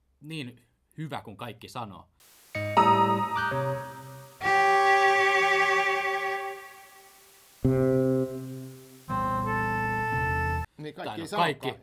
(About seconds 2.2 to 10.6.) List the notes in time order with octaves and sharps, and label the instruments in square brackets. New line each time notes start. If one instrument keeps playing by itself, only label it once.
[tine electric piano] G#2 D#5 C#7
[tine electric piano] A2 G3 [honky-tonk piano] A#5 D#6 E6
[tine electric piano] D6 F#6 G6
C3 C#5
[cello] G4 C#5
[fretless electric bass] C3
[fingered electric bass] A#2 G3 B3 [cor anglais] C4
[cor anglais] A4
[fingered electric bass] E2 C3 C4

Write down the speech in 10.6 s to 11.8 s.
Niin, kaikki Tai no, kaikki, joo.